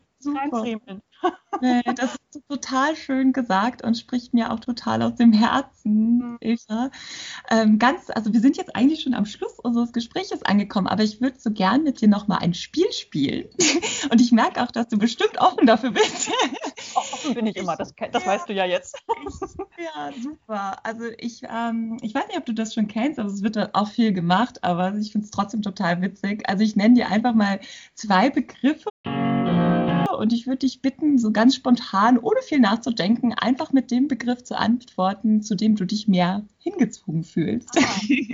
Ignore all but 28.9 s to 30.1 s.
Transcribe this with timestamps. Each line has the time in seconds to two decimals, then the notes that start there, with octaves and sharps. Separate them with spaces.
29.06 C#3 F#3 A#3
29.46 F3 F#3 A#3 D#4 G4
29.88 D3 F3 A#3 C#4 F#4